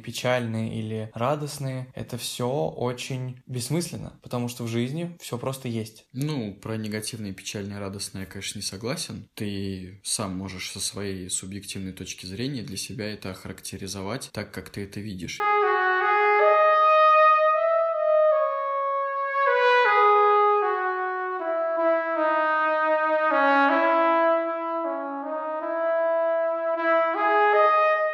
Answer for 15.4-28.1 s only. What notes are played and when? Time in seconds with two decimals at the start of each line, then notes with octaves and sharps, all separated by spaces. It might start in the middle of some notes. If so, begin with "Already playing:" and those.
Already playing: G#4
15.63 F#4
16.01 G#4
16.40 D#5
17.55 E5
17.94 D#5
18.32 C#5
19.47 B4
19.86 G#4
20.62 F#4
21.39 E4
21.78 E4
22.16 D#4
23.31 C#4
23.69 E4
24.46 E4
24.85 C#4
25.23 D#4
25.62 E4
26.76 E4
27.15 G#4
27.54 D#5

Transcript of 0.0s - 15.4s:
печальные или радостные, это все очень бессмысленно, потому что в жизни все просто есть. Ну, про негативные, печальные, радостные я, конечно, не согласен. Ты сам можешь со своей субъективной точки зрения для себя это охарактеризовать так, как ты это видишь,